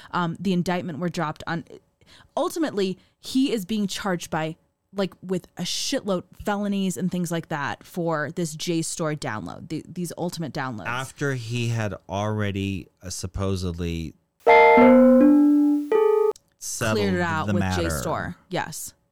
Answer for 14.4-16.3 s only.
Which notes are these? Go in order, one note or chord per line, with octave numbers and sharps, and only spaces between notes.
A#4 D#5 F5 A5 C7
B3 C5
D4
G#4 A4